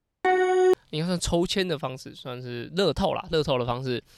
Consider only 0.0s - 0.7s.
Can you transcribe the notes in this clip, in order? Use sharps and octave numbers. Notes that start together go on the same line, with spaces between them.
F#4 F#5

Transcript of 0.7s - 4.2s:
应该算抽签的方式，算是乐透啦，乐透的方式